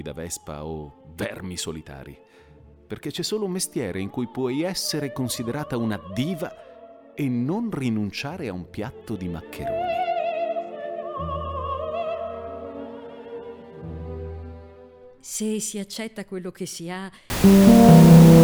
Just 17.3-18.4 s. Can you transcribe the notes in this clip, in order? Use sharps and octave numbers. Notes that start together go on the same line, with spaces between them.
G3
A#3
E3
E3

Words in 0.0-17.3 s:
da vespa o vermi solitari, perché c'è solo un mestiere in cui puoi essere considerata una diva e non rinunciare a un piatto di maccheroni. Se si accetta quello che si ha